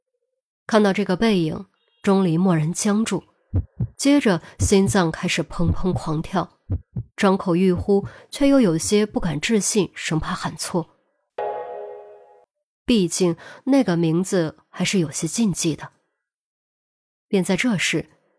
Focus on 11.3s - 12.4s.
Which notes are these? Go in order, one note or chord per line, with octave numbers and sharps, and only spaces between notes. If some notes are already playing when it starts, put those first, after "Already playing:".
G#4 B4 C#5 D#5 F5 G#5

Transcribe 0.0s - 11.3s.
看到这个背影，钟离蓦然僵住，接着心脏开始砰砰狂跳，张口欲呼，却又有些不敢置信，生怕喊错。